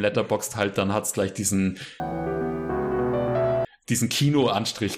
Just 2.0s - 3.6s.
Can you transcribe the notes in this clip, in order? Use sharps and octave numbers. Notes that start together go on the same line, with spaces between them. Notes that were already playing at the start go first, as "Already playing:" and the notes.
Already playing: D2 E3 B3 C#5 F#5 G5
E3
G4
B3
C#2 F#4
F#4
B2
D5
B2
E5